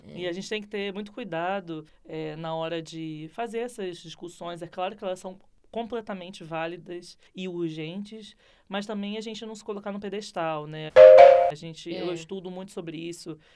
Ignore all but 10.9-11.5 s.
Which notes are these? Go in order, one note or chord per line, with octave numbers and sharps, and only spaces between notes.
C5 D#5
C#5 F5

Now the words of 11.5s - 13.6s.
A gente, É. eu estudo muito sobre isso,